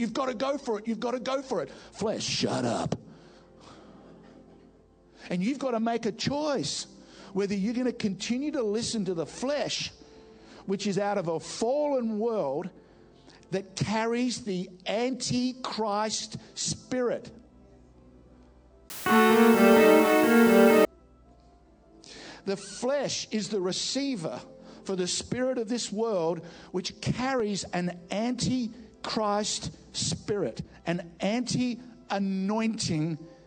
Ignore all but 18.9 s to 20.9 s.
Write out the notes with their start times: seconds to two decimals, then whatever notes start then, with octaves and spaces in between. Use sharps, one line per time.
19.06 A3 F#4 A4
19.30 A#3
19.54 G3 A3 A4
19.76 D#4
20.00 A3 F#4 A4
20.23 A#3
20.47 G3
20.70 D#4